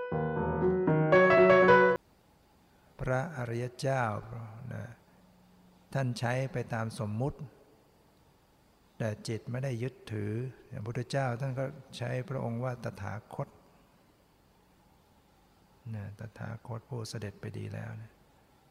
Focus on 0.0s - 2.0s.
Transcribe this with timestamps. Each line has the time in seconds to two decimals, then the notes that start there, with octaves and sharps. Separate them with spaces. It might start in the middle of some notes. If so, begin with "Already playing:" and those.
Already playing: B4
0.12 D#2
0.36 E1
0.62 F#3
0.87 D#3
1.12 F#3 C#5
1.30 E5
1.37 F#3
1.50 C#5
1.62 F#3
1.68 B4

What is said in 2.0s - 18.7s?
พระอริยเจ้านะท่านใช้ไปตามสมมุติแต่จิตไม่ได้ยึดถืออย่างพุทธเจ้าท่านก็ใช้พระองค์ว่าตถาคตนะตถาคตผู้เสด็จไปดีแล้วนะ